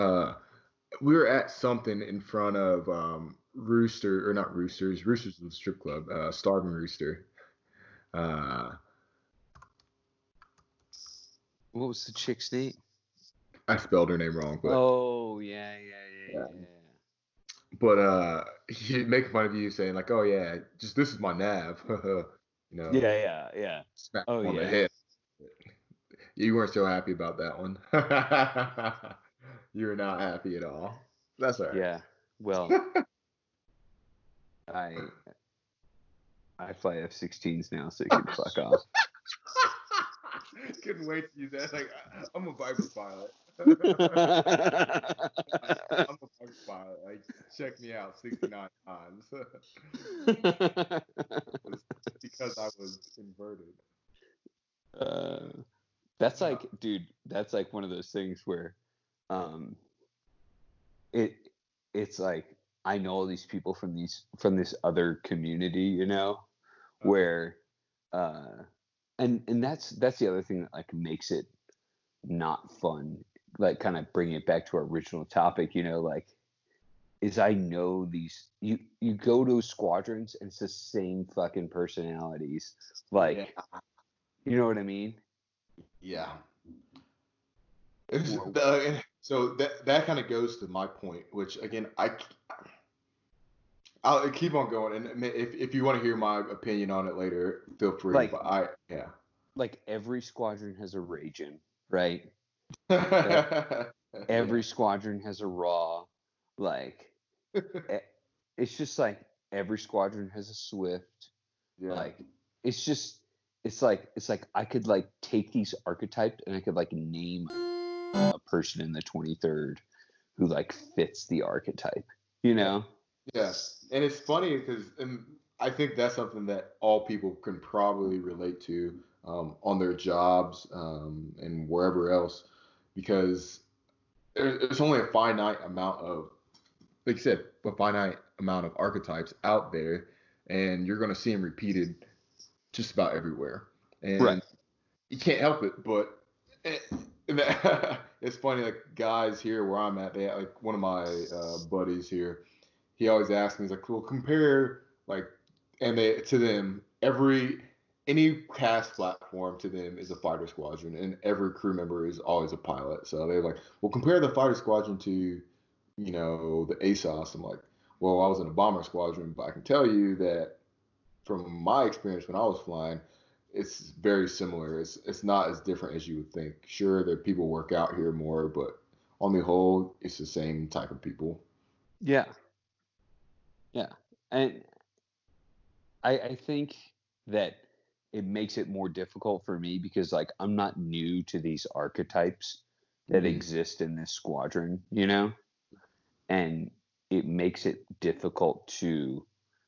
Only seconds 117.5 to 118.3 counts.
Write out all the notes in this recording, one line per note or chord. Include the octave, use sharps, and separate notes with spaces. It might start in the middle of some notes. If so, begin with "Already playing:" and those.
Already playing: F4
D3 G3 B3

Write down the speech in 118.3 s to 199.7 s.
a person in the 23rd who like fits the archetype. You know? Yes, and it's funny because I think that's something that all people can probably relate to um, on their jobs um, and wherever else, because there's only a finite amount of, like you said, a finite amount of archetypes out there, and you're going to see them repeated just about everywhere, and Right. you can't help it. But eh, and that- it's funny, like guys here where I'm at, they like one of my uh, buddies here he always asks me, he's like, well, compare like, and they to them every any cast platform to them is a fighter squadron, and every crew member is always a pilot. So they're like, well, compare the fighter squadron to, you know, the ASOS. I'm like, well, I was in a bomber squadron, but I can tell you that from my experience when I was flying, it's very similar. It's it's not as different as you would think. Sure, that people work out here more, but on the whole, it's the same type of people. Yeah. Yeah. And I I think that it makes it more difficult for me because like I'm not new to these archetypes that Mhm. exist in this squadron, you know? And it makes it difficult to